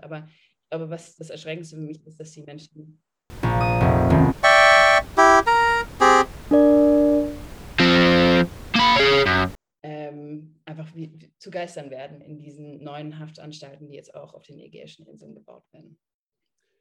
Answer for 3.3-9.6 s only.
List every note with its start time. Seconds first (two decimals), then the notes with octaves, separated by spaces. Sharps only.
3.43 A#1
3.61 D#6
3.80 F1
4.10 D#1
4.44 D5 E5 G5 C#6
5.18 E4 G4
5.47 A#4 A#5
6.01 C4 G4 G#4
6.51 D4 A#4 D5
7.80 F3 C4
8.76 A#3 B5
8.96 G#4 C#5
9.26 F#2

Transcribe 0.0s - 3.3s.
Aber ich glaube, was das Erschreckendste für mich ist, dass die Menschen